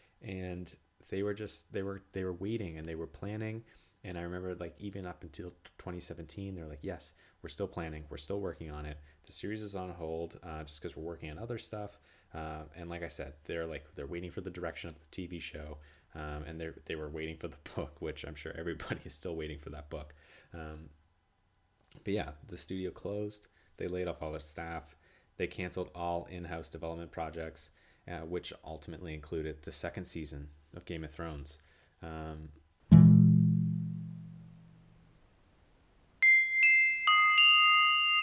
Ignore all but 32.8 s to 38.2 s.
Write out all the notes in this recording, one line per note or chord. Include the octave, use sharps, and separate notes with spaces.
A#2 E3 G#3
C7
E7
D#6
F7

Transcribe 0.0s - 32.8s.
And they were just they were they were waiting and they were planning and I remember like even up until 2017, they're like, yes, we're still planning, we're still working on it. The series is on hold uh, just because we're working on other stuff. Uh, and like I said, they're like they're waiting for the direction of the TV show, um, and they they were waiting for the book, which I'm sure everybody is still waiting for that book. Um, but yeah, the studio closed. They laid off all their staff. They canceled all in-house development projects, uh, which ultimately included the second season of Game of Thrones. Um,